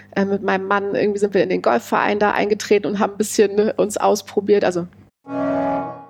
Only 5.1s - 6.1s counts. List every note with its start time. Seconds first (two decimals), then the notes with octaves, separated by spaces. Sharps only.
5.27 F#2 B2 E3 C#4